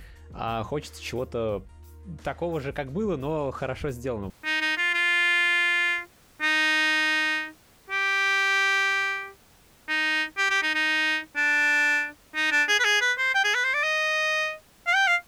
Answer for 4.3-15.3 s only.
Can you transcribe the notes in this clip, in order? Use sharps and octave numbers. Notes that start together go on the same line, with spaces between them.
D#4
D#4
F4
F4
D#4
G4
D#4
G4
G4
D#4
D#4
D4
D#4
D4
G#4
B4
G#4
B4
C5
G5
G#4
B4
C5
D5
D#5
F5
G5
F5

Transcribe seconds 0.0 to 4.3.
А хочется чего-то такого же, как было, но хорошо сделано.